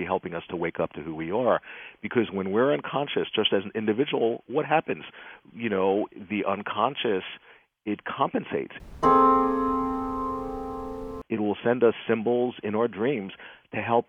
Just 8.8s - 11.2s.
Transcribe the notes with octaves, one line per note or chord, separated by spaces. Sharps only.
A#3 C4 G#4 A4